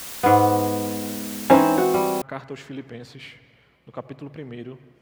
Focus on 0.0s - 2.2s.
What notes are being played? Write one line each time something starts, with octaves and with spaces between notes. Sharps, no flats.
G#2 B3
E3 C4 C#4 D#4 C5
F#4
G3